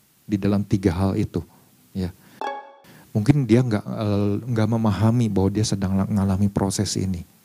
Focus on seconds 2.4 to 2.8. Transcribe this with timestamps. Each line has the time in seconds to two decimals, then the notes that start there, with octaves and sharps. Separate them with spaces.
2.41 A5
2.44 G#5
2.47 C#5